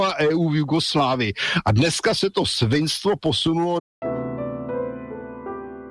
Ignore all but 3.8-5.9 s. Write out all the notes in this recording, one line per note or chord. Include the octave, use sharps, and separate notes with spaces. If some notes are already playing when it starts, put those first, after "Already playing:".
D2 C3 E3 B3 E5
D5
B4
C5
A4
G4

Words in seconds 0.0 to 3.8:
a EU v Jugoslávii. A dneska se to svinstvo posunulo